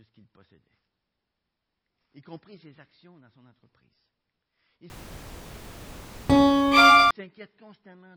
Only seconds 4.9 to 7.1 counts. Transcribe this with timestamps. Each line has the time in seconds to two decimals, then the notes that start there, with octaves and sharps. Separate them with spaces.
6.30 C#4
6.71 F5 D6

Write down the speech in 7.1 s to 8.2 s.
s'inquiète constamment